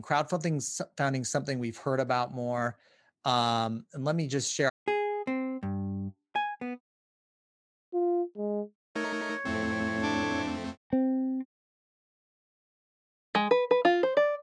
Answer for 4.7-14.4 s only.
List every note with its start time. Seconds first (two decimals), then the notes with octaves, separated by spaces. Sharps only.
4.88 G#4
5.27 C4
5.63 G2
6.36 G#5
6.61 B3
7.93 F4
8.37 G#3
8.96 A3 D#4 A#4 C#5
9.45 F2 A2 A3 C4
10.02 D4
10.93 C4
13.35 G#3
13.51 B4
13.71 B4
13.85 F4
14.03 C5
14.17 D5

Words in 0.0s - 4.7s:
Crowdfunding funding something we've heard about more. Um, and let me just share.